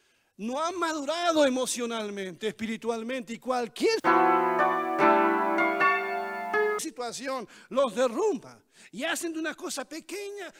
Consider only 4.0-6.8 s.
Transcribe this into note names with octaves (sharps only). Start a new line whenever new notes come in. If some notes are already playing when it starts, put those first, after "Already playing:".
F3 B3 E4 F#4
F#4 D5
G3 A3 D4 E4
F5 C#6
F5 A5 C#6
G#4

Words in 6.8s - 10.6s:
situación los derrumba. Y hacen de una cosa pequeña